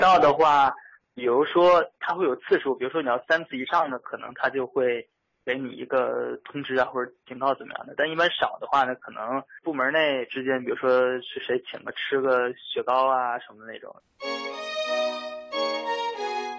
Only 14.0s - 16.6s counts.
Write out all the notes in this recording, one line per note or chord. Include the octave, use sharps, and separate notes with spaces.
A#3 C#4 G#4 C#5 C#6
D#5 D#6
B3 D#4 F#4
A#3 D#4 G#4 C#5 C#6
A#4 A#5
B3 F#4 G#4 G#5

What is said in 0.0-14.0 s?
迟到的话。比如说，他会有次数，比如说你要三次以上的，可能他就会给你一个通知啊，或者警告怎么样的。但一般少的话呢，可能部门内之间，比如说是谁请个吃个雪糕啊什么那种。